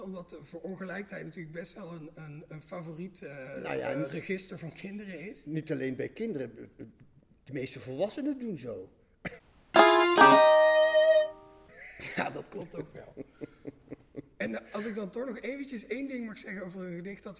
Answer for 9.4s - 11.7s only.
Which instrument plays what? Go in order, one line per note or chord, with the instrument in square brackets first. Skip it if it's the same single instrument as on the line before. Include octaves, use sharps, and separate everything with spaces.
[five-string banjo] E4 G#4 [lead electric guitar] F4
[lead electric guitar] C#4 G#4 [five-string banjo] D#4 G4
[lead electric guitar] D#5